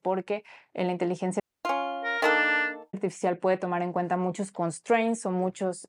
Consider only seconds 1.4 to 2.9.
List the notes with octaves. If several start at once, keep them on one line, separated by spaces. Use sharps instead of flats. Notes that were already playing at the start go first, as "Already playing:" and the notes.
C#4 F4
A#4
D#3 A#3 D4 A4